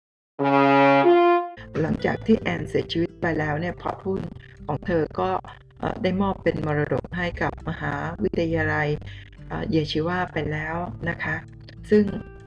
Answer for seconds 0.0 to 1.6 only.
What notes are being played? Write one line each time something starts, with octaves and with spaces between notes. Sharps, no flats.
C#3
F4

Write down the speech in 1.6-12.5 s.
หลังจากที่แอนเสียชีวิตไปแล้วเนี่ยพอร์ตหุ้นของเธอก็ได้มอบเป็นมรดกให้กับมหาวิทยาลัยเยชิวาไปแล้วนะคะซึ่ง